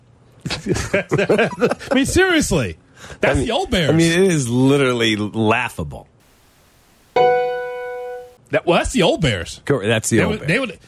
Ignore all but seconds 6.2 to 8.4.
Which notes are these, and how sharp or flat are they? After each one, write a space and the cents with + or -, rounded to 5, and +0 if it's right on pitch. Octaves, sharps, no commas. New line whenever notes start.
B4 +0 F#5 +0